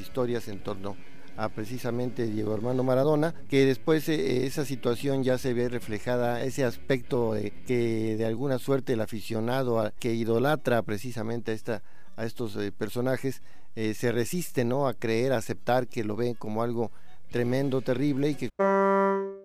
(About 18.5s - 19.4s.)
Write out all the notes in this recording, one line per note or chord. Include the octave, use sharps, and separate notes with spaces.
G3